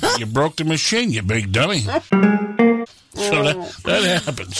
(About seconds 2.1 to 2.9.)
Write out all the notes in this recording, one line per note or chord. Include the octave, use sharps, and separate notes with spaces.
G3
G#3
A#3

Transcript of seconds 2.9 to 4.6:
So that, that happens.